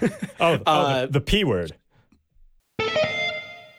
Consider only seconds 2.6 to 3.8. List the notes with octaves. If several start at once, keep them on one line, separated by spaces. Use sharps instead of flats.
A4
E5
D#5
F5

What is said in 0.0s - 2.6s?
oh, oh, Uh, the, the P word.